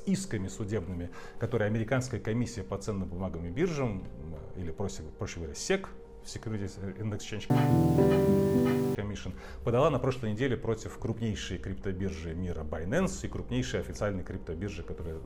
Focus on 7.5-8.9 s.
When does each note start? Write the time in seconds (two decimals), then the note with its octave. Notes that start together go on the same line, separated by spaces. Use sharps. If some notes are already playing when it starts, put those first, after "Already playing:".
Already playing: B2 D3 G4
7.70 E2
7.97 G3 B3
8.26 G2
8.53 B3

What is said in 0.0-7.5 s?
исками судебными, которые американская комиссия по ценным бумагам и биржам, или проще, проще говоря, СЕК, Securities and Exchange